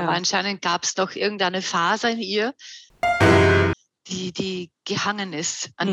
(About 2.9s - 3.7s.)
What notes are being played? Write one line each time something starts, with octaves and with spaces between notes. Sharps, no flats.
F5
F#2 C3 E3 F3 G#3 E4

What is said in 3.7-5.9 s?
die, die gehangen ist an mhm.